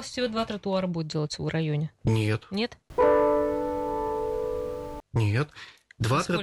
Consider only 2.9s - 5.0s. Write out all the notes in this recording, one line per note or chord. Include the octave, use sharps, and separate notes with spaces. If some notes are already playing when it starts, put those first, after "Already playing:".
D4 A4 B4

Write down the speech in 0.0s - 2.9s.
у вас всего два тротуара будет делаться в районе? Нет. Нет?